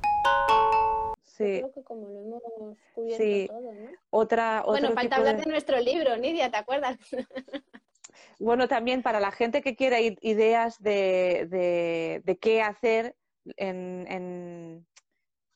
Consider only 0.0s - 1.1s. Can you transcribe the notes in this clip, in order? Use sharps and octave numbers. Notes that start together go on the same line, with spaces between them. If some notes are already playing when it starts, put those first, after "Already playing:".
G#5
C#5 A#5 C6 F#6
A4 A5 C#6
A5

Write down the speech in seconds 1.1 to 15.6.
Sí. creo que como lo hemos cubierto Sí. todo, ¿no? Otra, Bueno, falta hablar de- de nuestro libro, Nidia, ¿te acuerdas? Bueno, también para la gente que quiera ideas de, de, de qué hacer en,